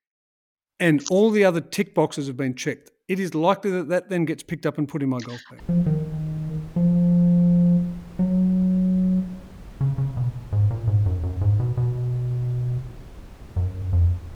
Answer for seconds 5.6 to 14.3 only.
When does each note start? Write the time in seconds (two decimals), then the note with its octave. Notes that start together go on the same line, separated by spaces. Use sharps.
5.69 F3
5.86 D#3
6.76 F3
8.19 F#3
9.81 C#3
9.98 C#3
10.17 B2
10.52 G#2
10.71 A#2
10.87 G#2
11.06 F#2
11.23 F#2
11.41 G#2
11.60 B2
11.77 B2
13.56 F#2
13.93 F2